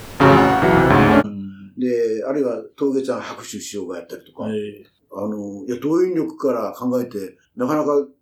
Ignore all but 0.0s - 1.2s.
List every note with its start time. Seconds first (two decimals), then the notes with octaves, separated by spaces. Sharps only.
0.20 A1 F2 C#3 F#4 G#5 A#5
0.37 F#5
0.62 B1 E3 F#4 F#5
0.77 C3
0.90 D2 G#2 C#3
1.09 A3 C#4 D4